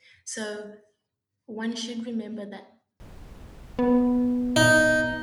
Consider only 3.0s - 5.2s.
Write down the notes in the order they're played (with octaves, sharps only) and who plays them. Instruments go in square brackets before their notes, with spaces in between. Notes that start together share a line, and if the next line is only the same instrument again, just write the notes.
[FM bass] B3
[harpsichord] D#4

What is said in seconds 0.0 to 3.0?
So one should remember that